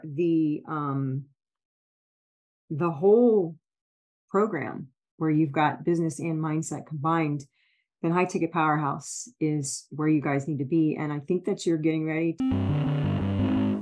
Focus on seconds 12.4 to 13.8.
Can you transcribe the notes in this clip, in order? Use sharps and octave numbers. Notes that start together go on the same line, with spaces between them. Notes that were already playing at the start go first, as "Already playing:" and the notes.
Already playing: C4
G2
D3
D3
G2
G2
G#2 C4
G#2